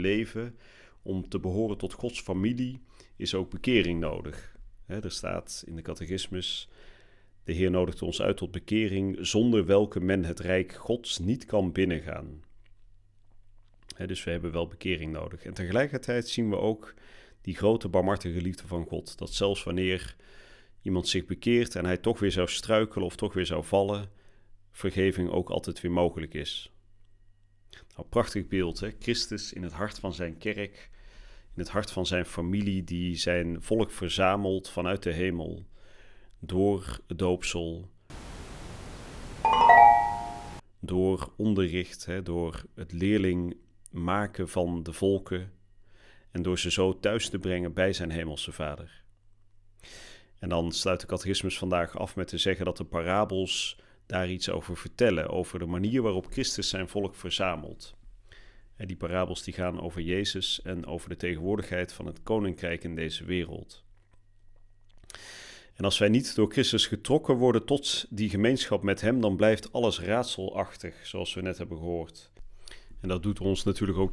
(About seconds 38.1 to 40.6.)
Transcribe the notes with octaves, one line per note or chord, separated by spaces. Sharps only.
A5
C6
A#5
F5
G#5